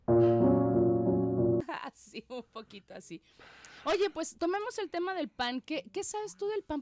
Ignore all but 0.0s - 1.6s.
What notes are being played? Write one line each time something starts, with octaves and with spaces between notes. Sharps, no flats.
A#2
F#3 C#4
A#2
F#3 C#4
A#2